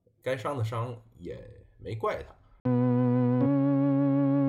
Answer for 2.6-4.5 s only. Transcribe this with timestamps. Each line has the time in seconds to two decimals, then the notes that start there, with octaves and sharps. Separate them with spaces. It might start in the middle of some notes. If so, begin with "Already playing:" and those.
2.65 B2 B3
3.41 C#3 C#4